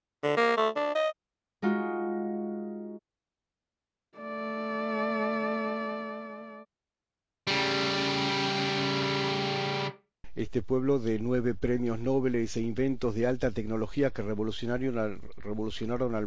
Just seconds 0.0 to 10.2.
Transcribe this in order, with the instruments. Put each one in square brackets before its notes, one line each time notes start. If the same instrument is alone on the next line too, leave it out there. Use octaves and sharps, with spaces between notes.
[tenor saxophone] D3
A#3
A3
D4
D#5
[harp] G#3 D#4 F4 F#4
[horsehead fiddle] A3 D5
[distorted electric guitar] C#3 G3